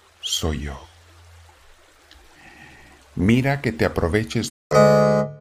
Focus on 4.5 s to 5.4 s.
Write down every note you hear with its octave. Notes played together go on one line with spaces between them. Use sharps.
D2 G#3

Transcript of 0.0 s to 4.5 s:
soy yo. Mira que te aproveches